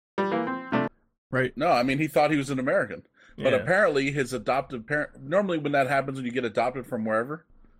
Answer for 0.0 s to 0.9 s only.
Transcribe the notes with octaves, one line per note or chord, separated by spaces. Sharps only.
G3
E3 A#3
C4
C3 A3 D4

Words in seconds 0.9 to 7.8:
Right. No, I mean he thought he was an American, but Yeah. apparently his adoptive parent. Normally, when that happens, when you get adopted from wherever,